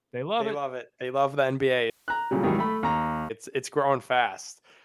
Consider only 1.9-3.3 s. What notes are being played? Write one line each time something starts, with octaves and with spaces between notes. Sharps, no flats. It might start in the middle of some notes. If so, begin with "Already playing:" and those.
A#5 F#6
A#2 C#3 F#3 G3
G#2 B2 D#3 E3 F#3 G3
A3 B5
D#2 A#5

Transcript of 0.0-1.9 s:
They love they it. love it. They love the NBA.